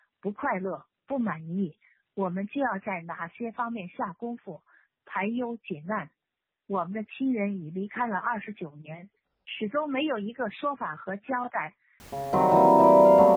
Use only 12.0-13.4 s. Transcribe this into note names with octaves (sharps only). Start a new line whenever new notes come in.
C#3
D#3 F#3 G3 C4
E3 A#3
E3 D5
F5
F#3 A3 B3